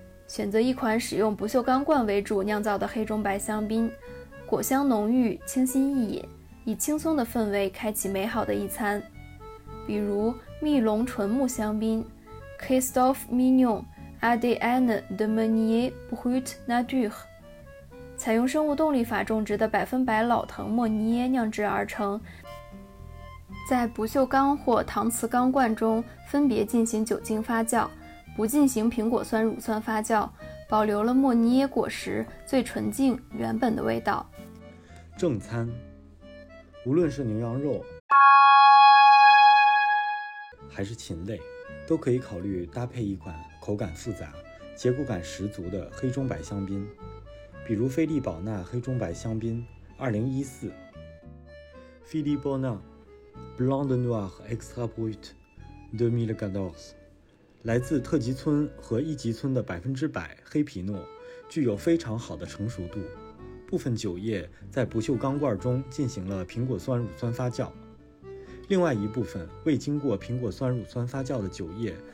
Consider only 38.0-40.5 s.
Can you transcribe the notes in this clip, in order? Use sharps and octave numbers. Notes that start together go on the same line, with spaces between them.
G#5 C#6 F6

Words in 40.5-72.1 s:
还是禽类。都可以考虑搭配一款口感复杂、结构感十足的黑中白香槟，比如菲利宝纳黑中白香槟2014。菲利宝纳 Blanc de Noir Extra Brut 2014，来自特级村和一级村的百分之百黑皮诺，具有非常好的成熟度。部分酒液在不锈钢罐中进行了苹果酸乳酸发酵。另外一部分未经过苹果酸乳酸发酵的酒液，